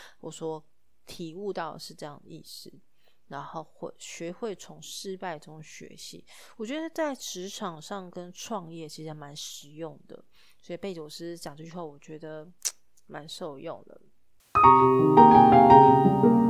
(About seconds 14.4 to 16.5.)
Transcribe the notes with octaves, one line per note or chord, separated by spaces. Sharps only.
D#6
C3 A#5 C#6
C3
D#3
A#3 G5 A#5
G#5
C3 G5
C3 F5 G#5
C#3 G5 A#5
C#3
G3
A#3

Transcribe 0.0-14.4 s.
我说体悟到是这样的意思，然后会学会从失败中学习。我觉得在职场上跟创业其实蛮实用的，所以贝佐斯讲这句话，我觉得蛮受用的。